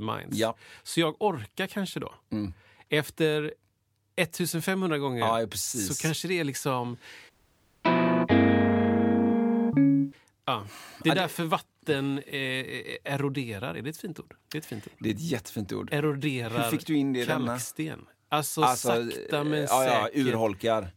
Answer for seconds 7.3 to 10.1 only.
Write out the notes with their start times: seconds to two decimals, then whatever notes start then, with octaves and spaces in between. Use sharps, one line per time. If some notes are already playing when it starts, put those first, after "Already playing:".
7.86 B2 F3 E4
8.29 G2 G#3 A#3 C4 E4
9.73 D3 C#4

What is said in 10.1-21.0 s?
Ja, det är Ja, det- vatten eh, eroderar. Är det ett fint ord? Det är ett fint ord. Det är ett jättefint ord. Eroderar Hur fick du in det i denna? Alltså, Alltså, sakta men ja, ja, säkert urholkar.